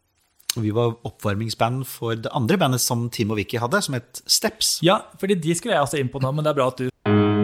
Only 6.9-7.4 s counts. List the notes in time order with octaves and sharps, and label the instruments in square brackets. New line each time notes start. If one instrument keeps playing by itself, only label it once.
[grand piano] G#2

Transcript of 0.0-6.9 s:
Vi var oppvarmingsband for det andre bandet som Tim og Vicky hadde, som het Steps. Ja, fordi de skulle jeg også inn på nå, men det er bra at du